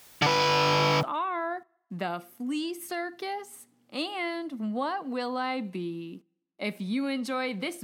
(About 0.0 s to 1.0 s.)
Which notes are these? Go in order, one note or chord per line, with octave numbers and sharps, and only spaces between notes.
D3 B4